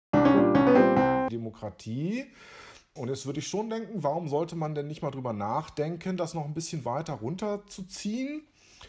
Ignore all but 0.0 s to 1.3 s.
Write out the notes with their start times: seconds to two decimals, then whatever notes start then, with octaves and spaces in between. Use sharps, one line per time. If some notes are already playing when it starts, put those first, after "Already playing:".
0.13 C2 D4
0.25 C#4
0.34 A#2 G3 D4
0.54 C2 C#4
0.67 B3
0.75 A#2 G3 C4
0.96 C2 C4